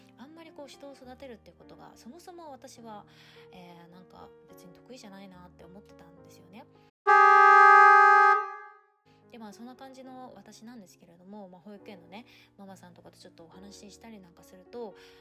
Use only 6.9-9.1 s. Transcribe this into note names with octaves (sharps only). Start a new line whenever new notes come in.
G4 G#4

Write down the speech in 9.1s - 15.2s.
でまあそんな感じの私なんですけれども、まあ、保育園のねママさんとかとちょっとお話ししたりなんかすると